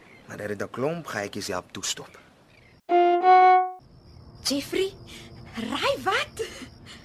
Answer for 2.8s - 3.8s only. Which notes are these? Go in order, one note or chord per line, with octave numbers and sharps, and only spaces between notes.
F4
F#4